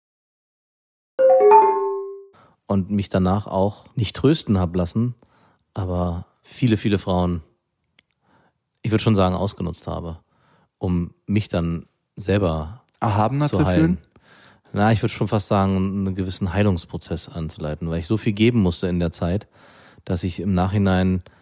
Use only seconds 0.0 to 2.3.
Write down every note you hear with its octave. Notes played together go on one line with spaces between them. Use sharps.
C5
F#5
G#4
A5
G4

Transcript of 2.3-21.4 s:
und mich danach auch nicht trösten hab lassen, aber viele, viele Frauen, ich würde schon sagen, ausgenutzt habe, um mich dann selber Erhabener zu zu heilen. fühlen? Na, ich würde schon fast sagen, einen gewissen Heilungsprozess anzuleiten, weil ich so viel geben musste in der Zeit, dass ich im Nachhinein